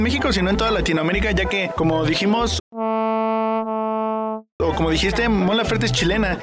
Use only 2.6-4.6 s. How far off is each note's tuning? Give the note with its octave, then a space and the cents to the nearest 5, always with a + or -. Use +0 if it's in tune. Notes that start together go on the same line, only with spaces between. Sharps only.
A3 +15
A3 -5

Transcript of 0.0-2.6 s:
México sino en toda Latinoamérica ya que como dijimos